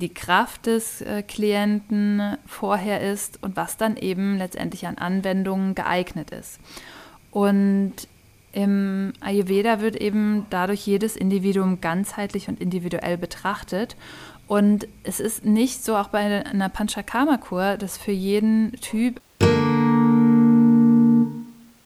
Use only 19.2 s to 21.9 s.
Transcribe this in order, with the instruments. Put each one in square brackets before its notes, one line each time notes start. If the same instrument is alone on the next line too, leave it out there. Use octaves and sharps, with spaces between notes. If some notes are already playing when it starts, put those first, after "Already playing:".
[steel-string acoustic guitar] D3 A#3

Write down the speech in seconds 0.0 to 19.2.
die Kraft des äh, Klienten vorher ist und was dann eben letztendlich an Anwendungen geeignet ist. Und im Ayurveda wird eben dadurch jedes Individuum ganzheitlich und individuell betrachtet. Und es ist nicht so auch bei einer Panchakarma-Kur, dass für jeden Typ